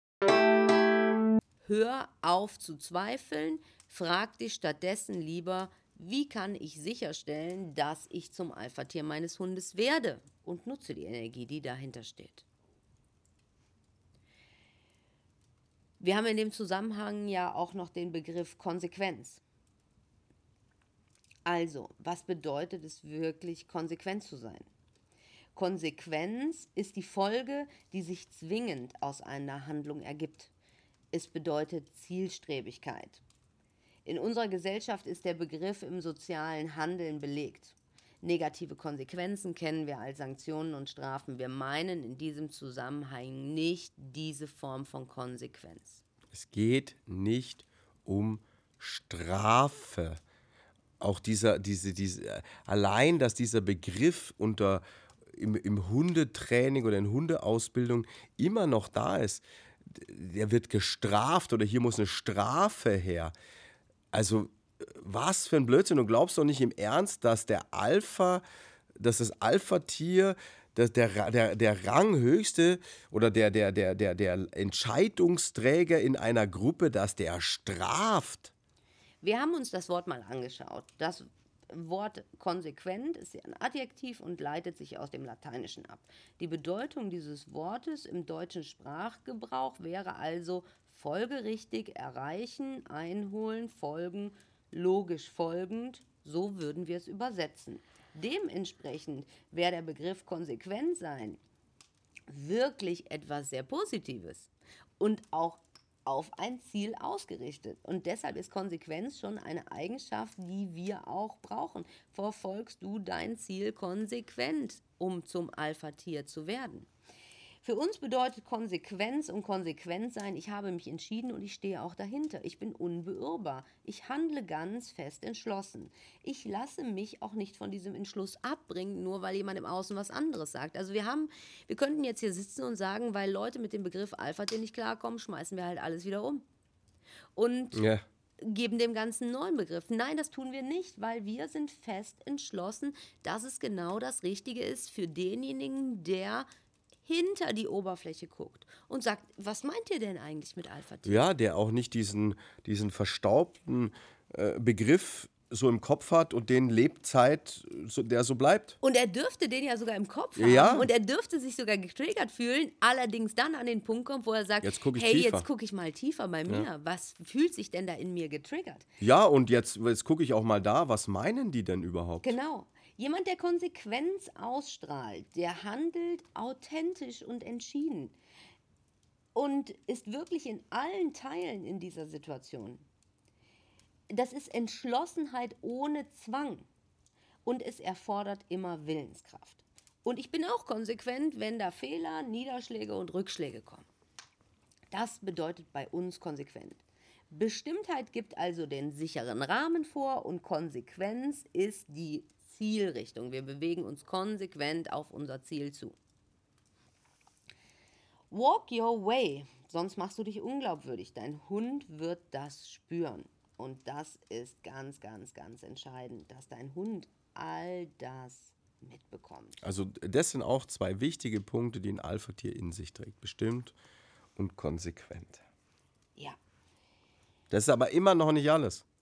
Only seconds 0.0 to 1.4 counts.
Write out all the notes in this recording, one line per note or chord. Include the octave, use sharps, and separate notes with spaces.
G3
A3 E4 G4
E4 G4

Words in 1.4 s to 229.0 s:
hör auf zu zweifeln, frag dich stattdessen lieber, wie kann ich sicherstellen, dass ich zum Alpha-Tier meines Hundes werde? Und nutze die Energie, die dahinter steht. Wir haben in dem Zusammenhang ja auch noch den Begriff Konsequenz. Also, was bedeutet es wirklich, konsequent zu sein? Konsequenz ist die Folge, die sich zwingend aus einer Handlung ergibt. Es bedeutet Zielstrebigkeit. In unserer Gesellschaft ist der Begriff im sozialen Handeln belegt. Negative Konsequenzen kennen wir als Sanktionen und Strafen. Wir meinen in diesem Zusammenhang nicht diese Form von Konsequenz. Es geht nicht um Strafe. Auch dieser, diese, diese, allein, dass dieser Begriff unter im, im Hundetraining oder in Hundeausbildung immer noch da ist. Der wird gestraft oder hier muss eine Strafe her. Also was für ein Blödsinn. Du glaubst doch nicht im Ernst, dass der Alpha, dass das Alpha-Tier der, der, der, der Ranghöchste oder der, der, der, der, der Entscheidungsträger in einer Gruppe, dass der straft. Wir haben uns das Wort mal angeschaut. Das Wort konsequent ist ein Adjektiv und leitet sich aus dem Lateinischen ab. Die Bedeutung dieses Wortes im deutschen Sprachgebrauch wäre also folgerichtig erreichen, einholen, folgen, logisch folgend, so würden wir es übersetzen. Dementsprechend wäre der Begriff konsequent sein wirklich etwas sehr Positives und auch auf ein Ziel ausgerichtet. Und deshalb ist Konsequenz schon eine Eigenschaft, die wir auch brauchen. Verfolgst du dein Ziel konsequent, um zum Alpha-Tier zu werden? Für uns bedeutet Konsequenz und konsequent sein, ich habe mich entschieden und ich stehe auch dahinter. Ich bin unbeirrbar. Ich handle ganz fest entschlossen. Ich lasse mich auch nicht von diesem Entschluss abbringen, nur weil jemand im Außen was anderes sagt. Also wir haben, wir könnten jetzt hier sitzen und sagen, weil Leute mit dem Begriff Alpha nicht klarkommen, schmeißen wir halt alles wieder um. Und ja geben dem Ganzen einen neuen Begriff. Nein, das tun wir nicht, weil wir sind fest entschlossen, dass es genau das Richtige ist für denjenigen, der hinter die Oberfläche guckt und sagt, was meint ihr denn eigentlich mit Alpha-Tier? Ja, der auch nicht diesen, diesen verstaubten äh, Begriff so im Kopf hat und den Lebzeit, so, der so bleibt. Und er dürfte den ja sogar im Kopf haben ja. und er dürfte sich sogar getriggert fühlen, allerdings dann an den Punkt kommt, wo er sagt, jetzt hey, tiefer. jetzt gucke ich mal tiefer bei mir. Ja. Was fühlt sich denn da in mir getriggert? Ja, und jetzt, jetzt gucke ich auch mal da, was meinen die denn überhaupt? Genau. Jemand, der Konsequenz ausstrahlt, der handelt authentisch und entschieden und ist wirklich in allen Teilen in dieser Situation. Das ist Entschlossenheit ohne Zwang und es erfordert immer Willenskraft. Und ich bin auch konsequent, wenn da Fehler, Niederschläge und Rückschläge kommen. Das bedeutet bei uns konsequent. Bestimmtheit gibt also den sicheren Rahmen vor und Konsequenz ist die Zielrichtung. Wir bewegen uns konsequent auf unser Ziel zu. Walk your way, sonst machst du dich unglaubwürdig. Dein Hund wird das spüren. Und das ist ganz, ganz, ganz entscheidend, dass dein Hund all das mitbekommt. Also das sind auch zwei wichtige Punkte, die ein Alpha-Tier in sich trägt. Bestimmt und konsequent. Ja. Das ist aber immer noch nicht alles.